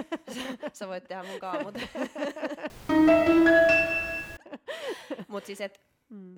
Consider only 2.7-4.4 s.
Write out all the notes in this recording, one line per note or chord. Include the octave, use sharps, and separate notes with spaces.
D#4
E5
E4
G#6
E7